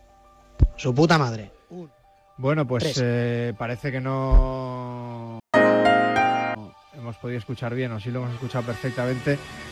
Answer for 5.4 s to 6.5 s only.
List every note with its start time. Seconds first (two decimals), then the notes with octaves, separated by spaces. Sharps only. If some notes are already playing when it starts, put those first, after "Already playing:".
5.54 A#2 G#3 C4 D#4 D#5
5.85 F5
6.16 G5